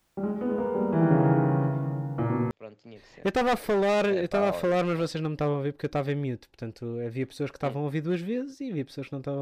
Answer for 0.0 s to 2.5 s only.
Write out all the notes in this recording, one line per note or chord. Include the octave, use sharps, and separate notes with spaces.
G3
G#3
B3
G#3
A#3
G3
E3
D#3
C#3
D#3
A#2
B2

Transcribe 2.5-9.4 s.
Pronto, tinha que ser. Eu estava a falar, É, eu estava a falar, mas vocês não me estavam a ouvir porque eu estava em mute. Portanto, havia pessoas que estavam a ouvir duas vezes e havia pessoas que não estavam